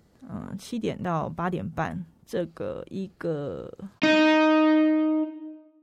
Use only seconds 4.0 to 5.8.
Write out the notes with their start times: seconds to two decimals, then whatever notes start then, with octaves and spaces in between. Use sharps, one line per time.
4.03 D#4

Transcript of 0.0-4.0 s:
嗯、呃，七点到八点半这个一个